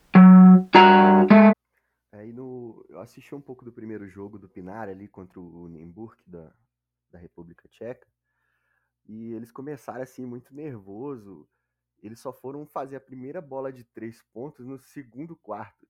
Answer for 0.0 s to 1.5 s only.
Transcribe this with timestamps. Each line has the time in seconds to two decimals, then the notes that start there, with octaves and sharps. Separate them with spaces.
0.15 F#3
0.75 G2 F#4 F#5 A#5
1.30 G#3 A3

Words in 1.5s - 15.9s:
Aí no, eu assisti um pouco do primeiro jogo do Pinar ali contra o Nimburg da, da República Tcheca. E eles começaram assim muito nervoso. Eles só foram fazer a primeira bola de três pontos no segundo quarto.